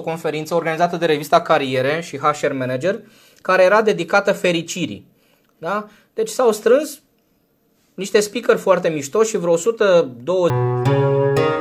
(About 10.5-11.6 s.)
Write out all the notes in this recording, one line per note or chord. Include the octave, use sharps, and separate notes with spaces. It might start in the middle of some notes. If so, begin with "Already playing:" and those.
Already playing: B2
C#3
D#3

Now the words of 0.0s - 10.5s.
conferință organizată de revista Cariere și HR Manager, care era dedicată fericirii. Da? Deci s-au strâns niște speaker foarte mișto și vreo 120-150